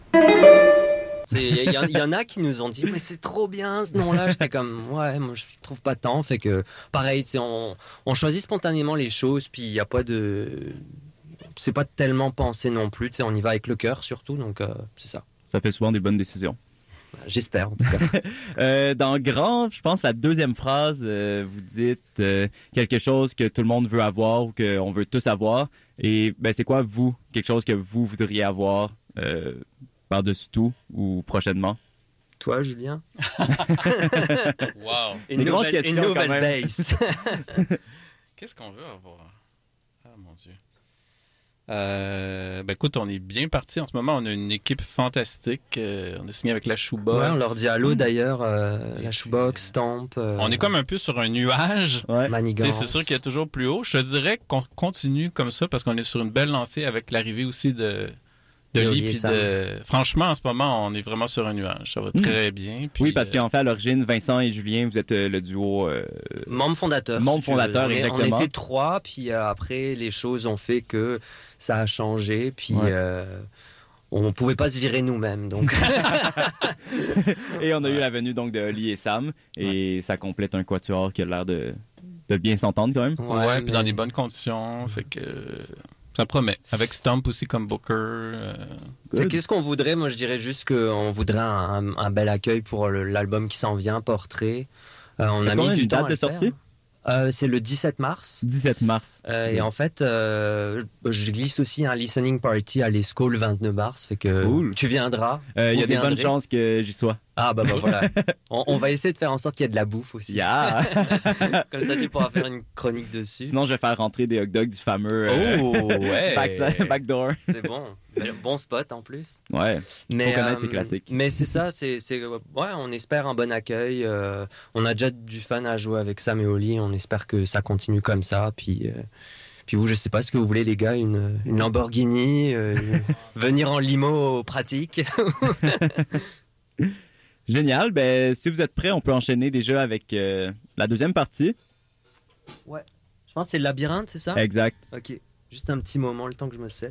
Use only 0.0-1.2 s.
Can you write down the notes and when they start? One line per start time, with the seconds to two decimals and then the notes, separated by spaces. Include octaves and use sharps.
0.14 E4
0.21 D#4
0.28 G#4
0.35 F4
0.43 D5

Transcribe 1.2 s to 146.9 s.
Tu sais, il y, en a qui nous ont dit mais c'est trop bien ce nom-là. J'étais comme ouais, moi je trouve pas tant. Fait que pareil, tu sais, on, on choisit spontanément les choses, puis il y a pas de c'est pas tellement pensé non plus, tu sais, on y va avec le cœur surtout, donc euh, c'est ça. Ça fait souvent des bonnes décisions. J'espère en tout cas. Euh, dans Grand, je pense la deuxième phrase, euh, vous dites euh, quelque chose que tout le monde veut avoir ou qu'on veut tous avoir. Et ben, c'est quoi, vous, quelque chose que vous voudriez avoir euh, par-dessus tout ou prochainement? Toi, Julien? Wow. Une Une grosse nouvelle, question, une nouvelle quand même. base. Qu'est-ce qu'on veut avoir? Ah, mon Dieu. Euh, ben écoute, on est bien parti. En ce moment, on a une équipe fantastique. Euh, on a signé avec la Shoebox. ouais, on leur dit allô d'ailleurs, euh, la shoebox, Stamp. euh, On est comme un peu sur un nuage. Ouais. C'est sûr qu'il y a toujours plus haut. Je te dirais qu'on continue comme ça parce qu'on est sur une belle lancée avec l'arrivée aussi de, de et puis de... Franchement, en ce moment, on est vraiment sur un nuage. Ça va Mm. très bien. Puis, oui, parce euh, qu'en fait, à l'origine, Vincent et Julien, vous êtes euh, le duo. euh, Membre fondateur. Membre fondateur, On exactement. On était trois, puis après, les choses ont fait que ça a changé, puis Ouais. euh, on pouvait pas se virer nous-mêmes. Donc, et on a eu la venue donc de Oli et Sam. Et ça complète un quatuor qui a l'air de, de bien s'entendre quand même. Ouais, puis mais- dans des bonnes conditions. Fait que ça promet. Avec Stump aussi comme Booker. euh, qu'est-ce qu'on voudrait? Moi, je dirais juste qu'on voudrait un, un bel accueil pour l'album qui s'en vient, Portrait. Euh, on Est-ce a mis a du une temps date à de le faire. sortie? Euh, C'est le 17 mars. 17 mars. Euh, Et en fait, euh, je glisse aussi un listening party à l'ESCO le 29 mars. Fait que Cool. tu viendras. Euh, Il y a Vous des bonnes viendrez. chances que j'y sois. Ah bah, bah voilà. on, on va essayer de faire en sorte qu'il y ait de la bouffe aussi. Yeah! Comme ça, tu pourras faire une chronique dessus. Sinon, je vais faire rentrer des hot dogs du fameux euh, oh ouais. back- backdoor. C'est bon. Bon spot en plus. Ouais. Mais, connaître ces classiques. Mais c'est ça, c'est, c'est, ouais, on espère un bon accueil. euh, on a déjà du fun à jouer avec Sam et Oli. On espère que ça continue comme ça. Puis, euh, puis vous, je sais pas ce que vous voulez, les gars, une, une Lamborghini, euh, venir en limo pratique? Génial. Ben, si vous êtes prêts, on peut enchaîner déjà avec euh, la deuxième partie. Je pense que c'est le labyrinthe, c'est ça? Exact. Ok. Juste un petit moment, le temps que je me sais.